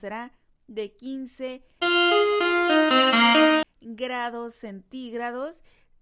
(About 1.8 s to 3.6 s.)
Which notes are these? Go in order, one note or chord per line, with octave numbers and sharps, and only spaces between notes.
F4
G#4
F4
D#4
C4
A#3
D#4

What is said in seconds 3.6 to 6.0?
grados centígrados